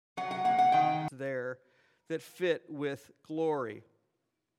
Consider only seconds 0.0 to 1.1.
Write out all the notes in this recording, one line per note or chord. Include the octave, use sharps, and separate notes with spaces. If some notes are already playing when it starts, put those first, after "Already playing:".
F#3 F#5
F#5
A#3 F#5
F#5
D#3 G5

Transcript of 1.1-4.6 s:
there that fit with glory.